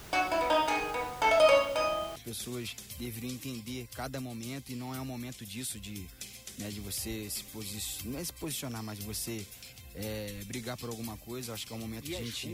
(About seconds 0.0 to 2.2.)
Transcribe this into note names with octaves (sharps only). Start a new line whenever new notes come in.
F#3 F#4
E4
B3
D#4
D#3 G#4
B3
A3 A4
E5
D#5
C#4 C#5
E3 D#5